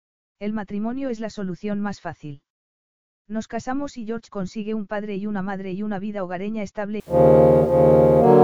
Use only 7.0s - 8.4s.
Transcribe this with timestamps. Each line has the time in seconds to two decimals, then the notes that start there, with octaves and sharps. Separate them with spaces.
7.09 D#2 C#3 F3
7.64 D#2 C#3 F3
8.20 D3 F#3 A#3